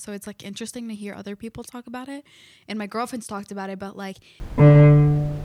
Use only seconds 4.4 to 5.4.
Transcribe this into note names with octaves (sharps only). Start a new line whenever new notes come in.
D3